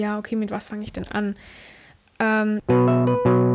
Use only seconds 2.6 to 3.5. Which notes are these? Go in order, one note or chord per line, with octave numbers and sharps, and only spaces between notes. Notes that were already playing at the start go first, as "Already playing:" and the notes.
B2 F#3 B4
E5
B4
B2 F#3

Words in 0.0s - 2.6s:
ja, okay, mit was fange ich denn an? Ähm,